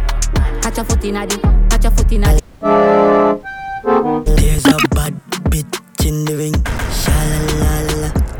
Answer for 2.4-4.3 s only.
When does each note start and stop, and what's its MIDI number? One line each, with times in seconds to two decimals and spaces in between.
2.64 3.31 53
2.64 3.31 56
2.64 3.31 62
2.64 3.31 74
2.64 3.31 76
3.45 3.77 79
3.86 3.98 58
3.86 3.98 60
3.86 3.98 66
3.86 3.98 68
3.86 3.98 69
3.86 3.98 72
4.01 4.17 51
4.01 4.17 59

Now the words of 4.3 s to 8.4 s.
There's a bad bitch in the ring. Sha la la la.